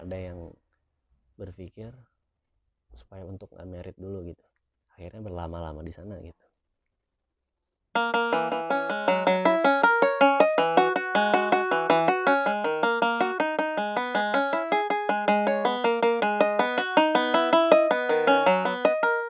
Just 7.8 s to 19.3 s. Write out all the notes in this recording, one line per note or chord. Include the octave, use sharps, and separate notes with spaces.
A#3
A#3
E3
E3
C#4
G#3
F#3
F#3
E4
C#4
A#4
C#5
C#4
D#5
E3
F#4
F#4
G#3
F#4
F#4
E3
E3
F#4
C#4
G#3
D#3
A#3
A#3
F#4
D#4
D#4
G#3
B3
G#3
C#4
E4
G#4
G#4
G#3
G#3
C#5
B3
A#3
A#3
G#3
D#5
B3
F#4
D#4
B3
E4
E4
D#5
B3
D#3
C#4
F#3
B3
D#5
A#4